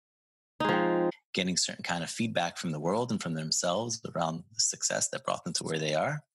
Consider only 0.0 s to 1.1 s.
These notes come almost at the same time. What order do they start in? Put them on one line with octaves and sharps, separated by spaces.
D#4 G#3 F3 C4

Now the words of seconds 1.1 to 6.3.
getting certain kind of feedback from the world and from themselves around the success that brought them to where they are.